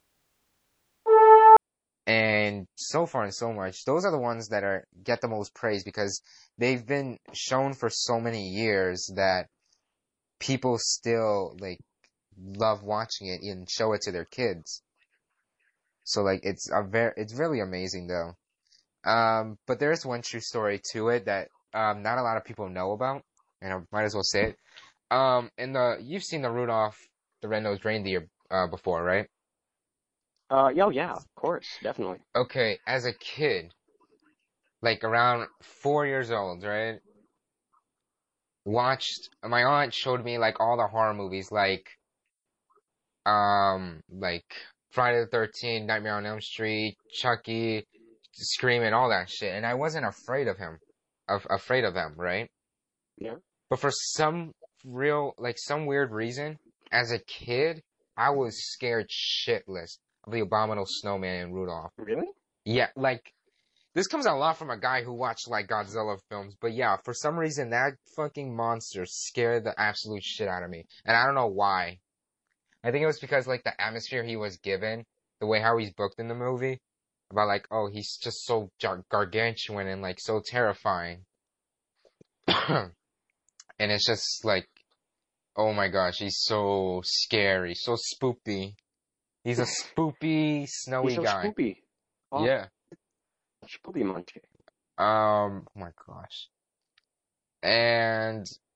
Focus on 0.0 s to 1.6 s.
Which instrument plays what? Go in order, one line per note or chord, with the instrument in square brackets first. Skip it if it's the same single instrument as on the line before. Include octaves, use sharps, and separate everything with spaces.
[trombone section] A4